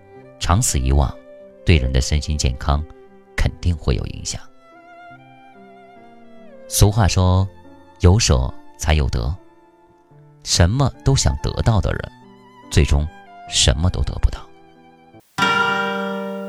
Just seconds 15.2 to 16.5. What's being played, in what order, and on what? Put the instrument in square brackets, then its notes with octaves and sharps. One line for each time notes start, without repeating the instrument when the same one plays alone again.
[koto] G3 A#4